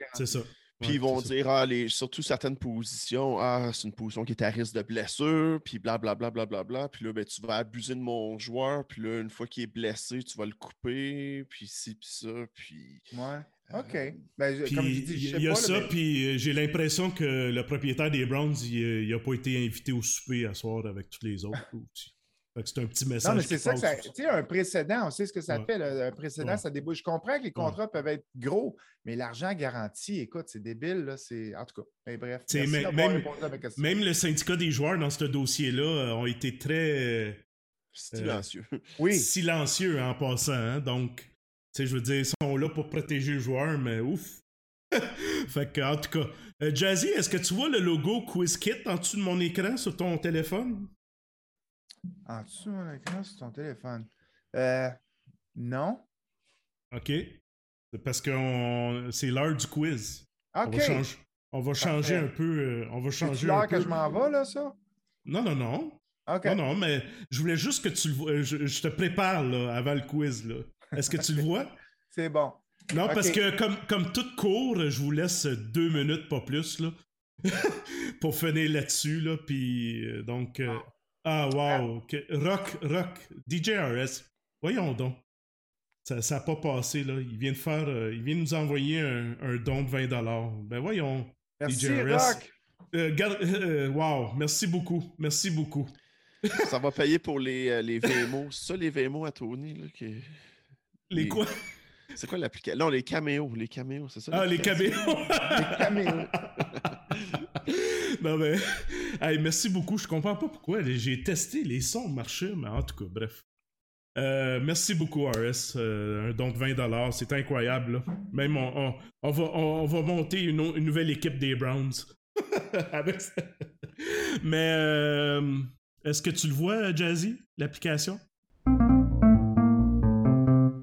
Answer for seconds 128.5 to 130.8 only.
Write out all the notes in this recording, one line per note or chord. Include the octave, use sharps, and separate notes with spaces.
A#1 C4
A#3
A#1 C4
A#1
A3
A2
A2 A#3
A#1
A2
C3
C3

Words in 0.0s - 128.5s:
C'est ça. Puis ils vont dire, ah, les, surtout certaines positions, ah, c'est une position qui est à risque de blessure, puis blablabla, bla, bla, bla, Puis là, ben, tu vas abuser de mon joueur, puis là, une fois qu'il est blessé, tu vas le couper, puis ci, puis ça, puis... Ouais. Euh, OK. Ben, comme je dis, il y a ça, puis euh, j'ai l'impression que le propriétaire des Browns, il n'a pas été invité au souper à soir avec tous les autres aussi. C'est un petit message. Non, mais c'est ça que ça. Tu sais, un précédent, on sait ce que ça fait. un précédent, ça débouche. Je comprends que les contrats peuvent être gros, mais l'argent garanti, écoute, c'est débile. Là, en tout cas, mais bref. même, même le syndicat des joueurs dans ce dossier-là euh, ont été très. Euh, silencieux. oui. Silencieux en passant. Hein, donc, tu sais, je veux dire, ils sont là pour protéger le joueur, mais ouf. fait que, en tout cas, euh, Jazzy, est-ce que tu vois le logo QuizKit en dessous de mon écran sur ton téléphone? En dessous de mon écran sur ton téléphone? Euh, non. OK. Parce que c'est l'heure du quiz. OK. On va, changer un peu. Euh, on va changer l'heure que je m'en vais, là, ça? Non, non, non. OK. Non, non, mais je voulais juste que tu le vois. Je, je, te prépare là, avant le quiz. Là. Est-ce que tu le vois? c'est bon. Non, parce que comme, comme toute cours, je vous laisse deux minutes, pas plus, là, pour finir là-dessus, là, puis euh, donc... Euh, ah, wow! Rock, rock, DJRS, voyons donc. Ça n'a pas passé, là. Il vient de faire... Euh, il vient de nous envoyer un, un don de 20$. Ben voyons, Merci, DJRS. Rock! wow, merci beaucoup, merci beaucoup. ça va payer pour les, les VMO. Ça, les VMO à Tony, là, qui... Les, les... quoi? C'est quoi l'application? Non, les caméos. Les caméos, c'est ça? Ah, les caméos! les caméos. non, mais. Hey, merci beaucoup. Je comprends pas pourquoi. J'ai testé, les sons marchaient, mais en tout cas, bref. Euh, merci beaucoup, RS. Euh, un don de 20$, c'est incroyable. Là. Même on, on, va, on, va monter une, une, nouvelle équipe des Browns. Avec ça. Mais euh, est-ce que tu le vois, Jazzy, l'application?